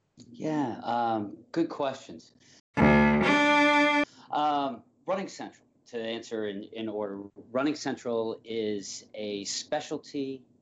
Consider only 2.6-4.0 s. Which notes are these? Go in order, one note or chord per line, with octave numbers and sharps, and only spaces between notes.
D2
D4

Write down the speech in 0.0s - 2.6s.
Yeah, um, good questions.